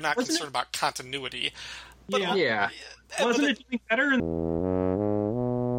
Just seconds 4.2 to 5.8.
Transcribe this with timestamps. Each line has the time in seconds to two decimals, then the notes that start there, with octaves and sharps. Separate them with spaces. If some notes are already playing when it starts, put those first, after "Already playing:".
Already playing: E2
4.61 F#2
4.97 G#2
5.33 B2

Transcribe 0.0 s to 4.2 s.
not concerned about continuity. But Yeah. Yeah. Wasn't the- it doing better in